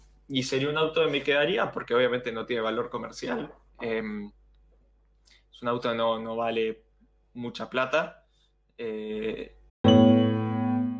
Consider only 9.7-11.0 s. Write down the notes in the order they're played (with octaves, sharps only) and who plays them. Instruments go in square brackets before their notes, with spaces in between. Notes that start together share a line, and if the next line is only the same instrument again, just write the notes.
[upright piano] A2 C#5 F#7 [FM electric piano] B3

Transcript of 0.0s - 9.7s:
y sería un auto que me quedaría porque obviamente no tiene valor comercial. Em, es un auto que no, no vale mucha plata. eh,